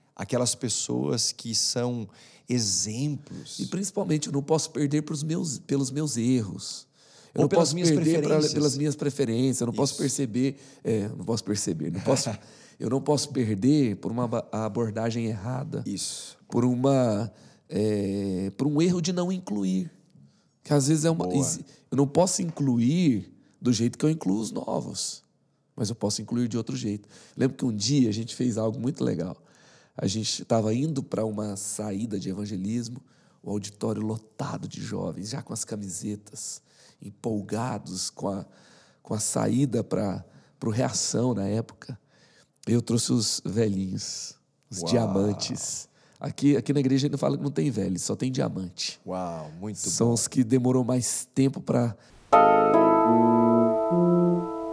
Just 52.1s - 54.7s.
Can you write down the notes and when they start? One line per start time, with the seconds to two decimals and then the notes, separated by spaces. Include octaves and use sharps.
52.32 G#1 A4 D#5 F5
52.74 E4
53.05 A#2
53.91 F3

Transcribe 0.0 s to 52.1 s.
aquelas pessoas que são exemplos. E principalmente eu não posso perder pelos meus, pelos meus erros. Eu Ou não pelas posso minhas perder pra, pelas minhas preferências, eu não Isso. posso perceber, é, não posso perceber, não posso, eu não posso perder por uma abordagem errada. Isso. Por uma é, por um erro de não incluir. Que às vezes é uma Boa. eu não posso incluir do jeito que eu incluo os novos, mas eu posso incluir de outro jeito. Lembro que um dia a gente fez algo muito legal. A gente estava indo para uma saída de evangelismo, o auditório lotado de jovens, já com as camisetas, empolgados com a, com a saída para o Reação na época. Eu trouxe os velhinhos, os Uau. diamantes. Aqui, aqui na igreja ainda fala que não tem velho, só tem diamante. Uau, muito São bom. os que demorou mais tempo para